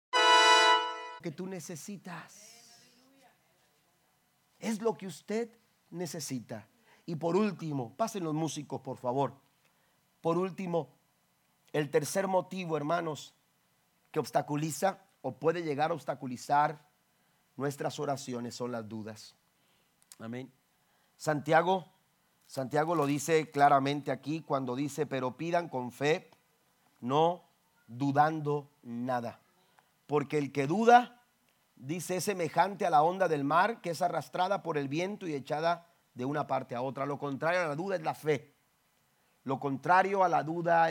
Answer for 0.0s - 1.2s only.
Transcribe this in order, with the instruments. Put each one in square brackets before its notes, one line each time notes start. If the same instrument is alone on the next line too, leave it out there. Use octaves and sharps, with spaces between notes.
[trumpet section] E4 F4 A4 B4 B5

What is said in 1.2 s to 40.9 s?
que tú necesitas. Es lo que usted necesita. Y por último, pasen los músicos, por favor. Por último, el tercer motivo, hermanos, que obstaculiza o puede llegar a obstaculizar nuestras oraciones son las dudas. Amén. Santiago, Santiago lo dice claramente aquí cuando dice, pero pidan con fe, no dudando nada. Porque el que duda dice, es semejante a la onda del mar que es arrastrada por el viento y echada de una parte a otra. Lo contrario a la duda es la fe. Lo contrario a la duda